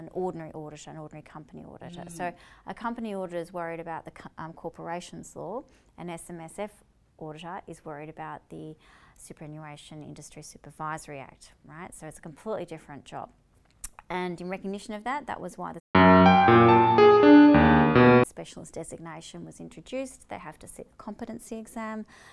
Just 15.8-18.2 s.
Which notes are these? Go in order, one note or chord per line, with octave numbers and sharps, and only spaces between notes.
F#2
G5
A#2
A5
G#4
D4
D#2
B2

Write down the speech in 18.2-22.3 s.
specialist designation was introduced. They have to sit a competency exam,